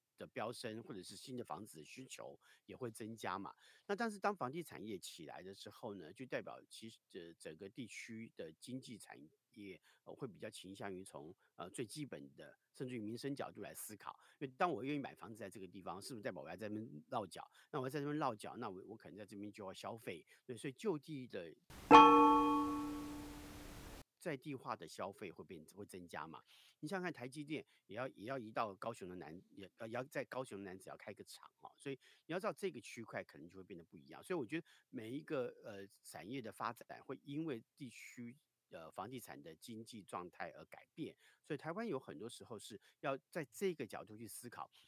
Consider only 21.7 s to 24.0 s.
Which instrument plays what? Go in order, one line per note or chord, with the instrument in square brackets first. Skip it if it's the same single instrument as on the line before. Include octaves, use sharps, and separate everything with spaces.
[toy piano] D4 A#4 A5 C#6